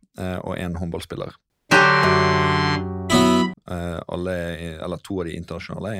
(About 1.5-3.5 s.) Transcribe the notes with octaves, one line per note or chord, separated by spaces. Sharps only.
D3 F#3 F#4 G4 G5 G#5 C6
F#2
F#3 B3 E4 B5